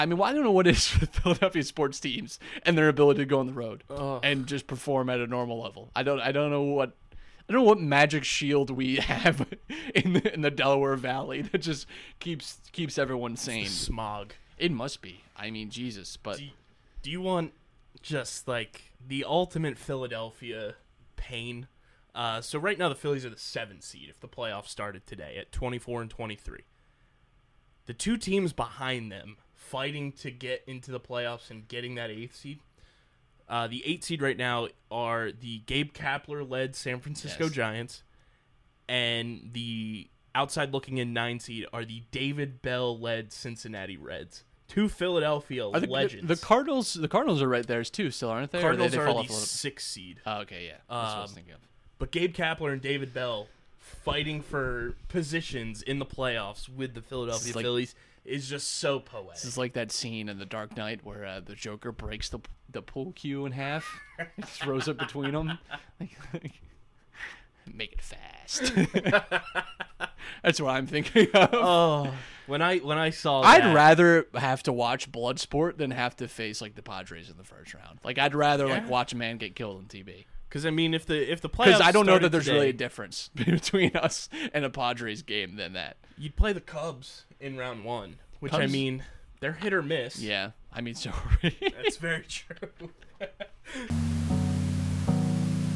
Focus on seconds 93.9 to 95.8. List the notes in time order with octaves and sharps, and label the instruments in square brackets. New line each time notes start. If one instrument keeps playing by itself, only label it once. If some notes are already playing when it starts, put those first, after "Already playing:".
Already playing: [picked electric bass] F2 D#3 A#3
F#2 D3 F#3 B3
G#2 D#3 F#3 B3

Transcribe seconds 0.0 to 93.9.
I mean, well, I don't know what it is with Philadelphia sports teams and their ability to go on the road Ugh. and just perform at a normal level. I don't. I don't know what. I don't know what magic shield we have in the, in the Delaware Valley that just keeps keeps everyone sane. Smog. It must be. I mean, Jesus. But Do you, do you want just like the ultimate Philadelphia pain? Uh, so right now the Phillies are the seventh seed if the playoffs started today at 24 and 23. The two teams behind them fighting to get into the playoffs and getting that eighth seed. Uh, the eight seed right now are the Gabe Kapler led San Francisco Yes. Giants, and the outside looking in nine seed are the David Bell led Cincinnati Reds. Two Philadelphia the, legends. the Cardinals? The Cardinals are right there too, still aren't they? Or Cardinals they, they are fall the off a little. sixth seed. Oh, okay, yeah. That's what I was Um, thinking of. But Gabe Kapler and David Bell fighting for positions in the playoffs with the Philadelphia like- Phillies is just so poetic. This is like that scene in The Dark Knight where uh, the Joker breaks the the pool cue in half, and throws it between them. Like, make it fast. That's what I'm thinking of. oh, when I when I saw I'd that, rather have to watch Bloodsport than have to face like the Padres in the first round. Like I'd rather Yeah. like watch a man get killed in TB because I mean if the if the playoffs because I don't know that there's today, really a difference between us and a Padres game than that. you'd play the Cubs in round one, which I mean they're hit or miss. Yeah, I mean so that's very true.